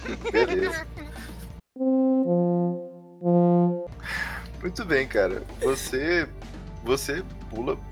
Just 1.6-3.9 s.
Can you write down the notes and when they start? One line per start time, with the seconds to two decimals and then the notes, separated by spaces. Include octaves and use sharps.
1.78 C4
2.26 F3
3.23 F3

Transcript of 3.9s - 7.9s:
Muito bem, cara. Você, você pula,